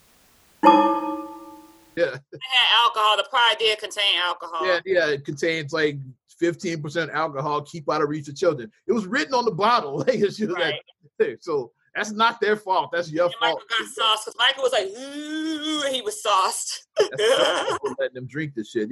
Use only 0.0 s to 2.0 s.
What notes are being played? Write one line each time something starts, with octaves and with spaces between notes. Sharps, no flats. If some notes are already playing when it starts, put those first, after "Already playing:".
D#4 E4 C#5 A5 D6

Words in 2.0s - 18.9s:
Yeah. It had alcohol. The product did contain alcohol. Yeah, yeah. It contains like 15% alcohol. Keep out of reach of children. It was written on the bottle. right. Like, so that's not their fault. That's your and fault. Michael got sauced because Michael was like, ooh, he was sauced. letting them drink this shit.